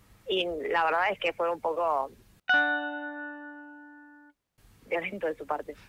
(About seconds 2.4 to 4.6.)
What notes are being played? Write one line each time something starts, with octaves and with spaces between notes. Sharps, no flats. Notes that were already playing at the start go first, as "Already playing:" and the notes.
D4 F#5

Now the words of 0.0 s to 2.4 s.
y la verdad es que fue un poco